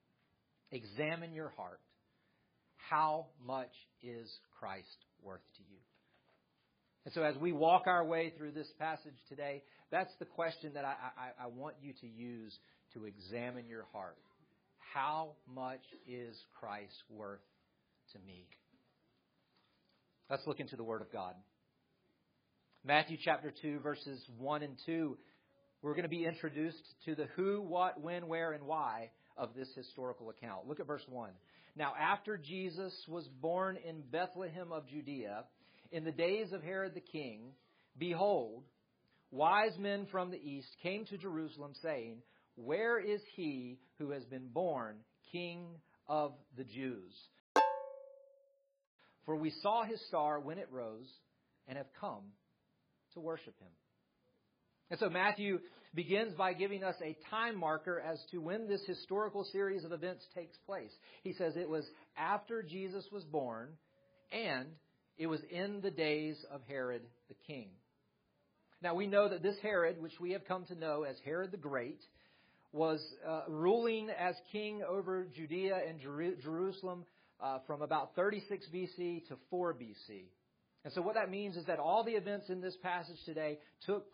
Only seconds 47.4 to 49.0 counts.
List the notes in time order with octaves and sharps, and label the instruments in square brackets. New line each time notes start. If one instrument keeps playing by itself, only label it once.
[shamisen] C5 C#5 A5